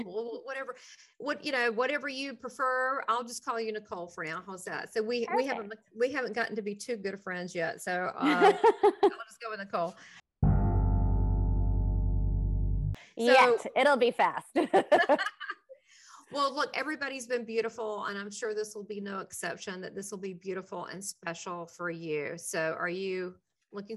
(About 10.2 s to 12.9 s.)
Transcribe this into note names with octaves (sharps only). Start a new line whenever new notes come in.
G1 F2